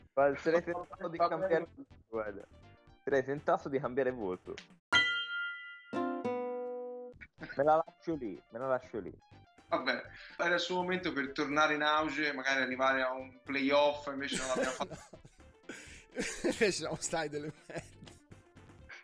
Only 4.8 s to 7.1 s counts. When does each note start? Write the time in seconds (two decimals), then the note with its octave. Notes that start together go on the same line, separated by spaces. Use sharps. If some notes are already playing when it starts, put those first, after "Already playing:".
4.93 F6 B6 G7
5.93 C4 D4 F4
6.25 B3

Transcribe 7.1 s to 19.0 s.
Me la lascio lì, me la lascio lì. Vabbè, era il suo momento per tornare in auge, magari arrivare a un playoff, invece non l'abbiamo fatto. invece siamo stati delle merde.